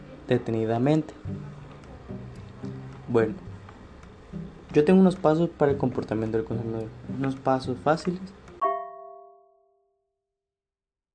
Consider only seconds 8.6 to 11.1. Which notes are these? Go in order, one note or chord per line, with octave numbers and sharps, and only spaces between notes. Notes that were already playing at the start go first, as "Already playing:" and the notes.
G4 E5 F5 B5 C#6